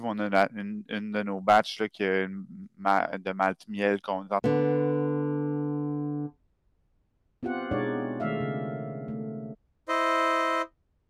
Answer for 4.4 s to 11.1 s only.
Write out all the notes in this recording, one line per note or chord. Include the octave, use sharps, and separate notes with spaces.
D3 B3
B3 C4 F4 G4 F#5
B2 G#3 D4 D#4 C#5 D5
D#3 G#3 A3 D5 E5 F5
C#3
A3
E4 C5 D#5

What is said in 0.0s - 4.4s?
On a une, de nos batchs là, qui a de malt miel qu'on est en